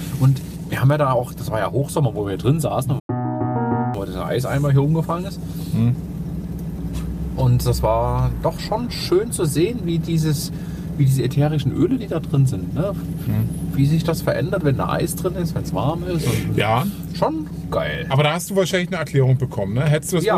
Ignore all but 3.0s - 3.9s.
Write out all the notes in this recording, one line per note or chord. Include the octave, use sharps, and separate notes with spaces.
B2
D#4
B2
A#3
B2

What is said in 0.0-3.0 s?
Und wir haben ja da auch, das war ja Hochsommer, wo wir drin saßen und